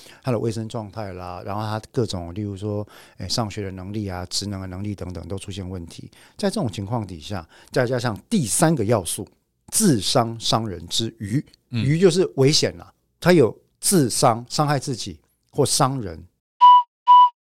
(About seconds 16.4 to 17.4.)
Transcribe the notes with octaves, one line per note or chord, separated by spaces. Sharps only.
B5
B5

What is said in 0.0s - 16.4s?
他的卫生状态啦，然后他各种，例如说，诶，上学的能力啊，职能的能力等等都出现问题。在这种情况底下，再加上第三个要素，自伤伤人之余，余就是危险了，他有自伤伤害自己或伤人